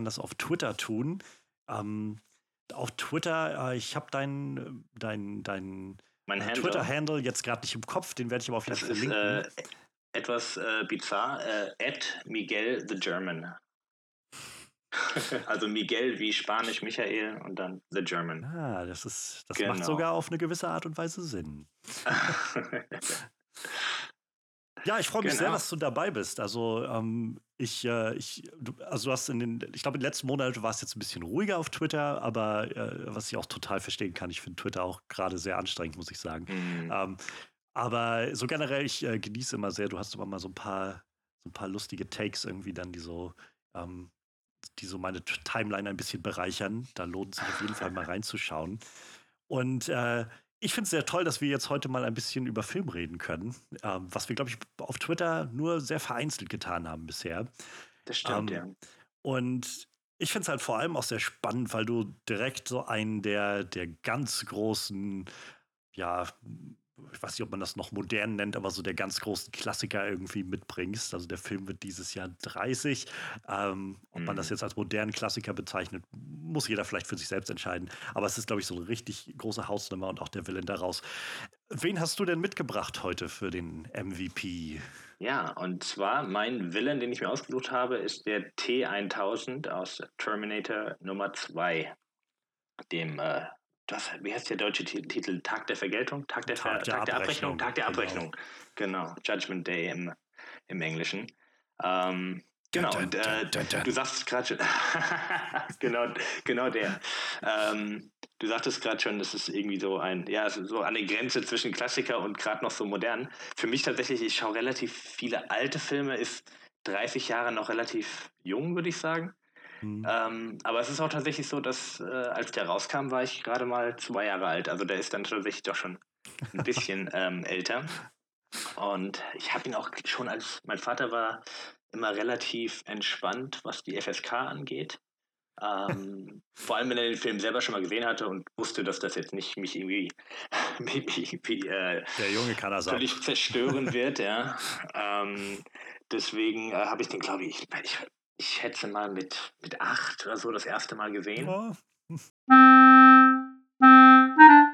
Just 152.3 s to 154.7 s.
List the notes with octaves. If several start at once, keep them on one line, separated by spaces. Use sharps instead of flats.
C4
C4
D#4
D4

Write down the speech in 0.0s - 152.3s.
das auf Twitter tun. Ähm, auf Twitter, äh, ich habe dein, dein, dein äh, Twitter-Handle jetzt gerade nicht im Kopf, den werde ich aber auf jeden Fall verlinken. Ist, äh, etwas äh, bizarr, at Miguel the German. also Miguel wie Spanisch Michael und dann The German. Ah, das ist, das genau. macht sogar auf eine gewisse Art und Weise Sinn. Ja, ich freue mich genau. sehr, dass du dabei bist. Also ähm, ich, äh, ich, du, also du hast in den, ich glaube, in den letzten Monaten warst jetzt ein bisschen ruhiger auf Twitter, aber äh, was ich auch total verstehen kann, ich finde Twitter auch gerade sehr anstrengend, muss ich sagen. Mhm. Ähm, aber so generell, ich äh, genieße immer sehr, du hast immer mal so ein paar, so ein paar lustige Takes irgendwie dann, die so, ähm, die so meine Timeline ein bisschen bereichern. Da lohnt es sich auf jeden Fall mal reinzuschauen. Und äh, ich finde es sehr toll, dass wir jetzt heute mal ein bisschen über Film reden können, ähm, was wir, glaube ich, auf Twitter nur sehr vereinzelt getan haben bisher. Das stimmt, ähm, ja. Und ich finde es halt vor allem auch sehr spannend, weil du direkt so einen der, der ganz großen, ja, ich weiß nicht, ob man das noch modern nennt, aber so der ganz großen Klassiker irgendwie mitbringst. Also der Film wird dieses Jahr 30. Ähm, ob man das mhm. jetzt als modernen Klassiker bezeichnet, muss jeder vielleicht für sich selbst entscheiden. Aber es ist, glaube ich, so eine richtig große Hausnummer und auch der Willen daraus. Wen hast du denn mitgebracht heute für den MVP? Ja, und zwar mein Willen, den ich mir ausgesucht habe, ist der T1000 aus Terminator Nummer 2 dem äh, das, wie heißt der deutsche Titel? Tag der Vergeltung? Tag der, Tag der, Tag der Abrechnung. Abrechnung. Tag der genau. Abrechnung. Genau. genau. Judgment Day im, im Englischen. Ähm, genau, und äh, du sagst gerade schon, genau, genau der. Ähm, du sagtest gerade schon, das ist irgendwie so ein, ja, so an der Grenze zwischen Klassiker und gerade noch so modern. Für mich tatsächlich, ich schaue relativ viele alte Filme, ist 30 Jahre noch relativ jung, würde ich sagen. Mhm. Ähm, aber es ist auch tatsächlich so, dass äh, als der rauskam, war ich gerade mal zwei Jahre alt. Also der ist dann tatsächlich doch schon ein bisschen ähm, älter. Und ich habe ihn auch schon als, mein Vater war immer relativ entspannt, was die FSK angeht. Ähm, vor allem, wenn er den Film selber schon mal gesehen hatte und wusste, dass das jetzt nicht mich irgendwie, irgendwie äh, Der Junge kann das völlig auch. zerstören wird. ja. Ähm, deswegen äh, habe ich den, glaube ich, ich, ich schätze mal mit, mit acht oder so das erste Mal gesehen. Oh.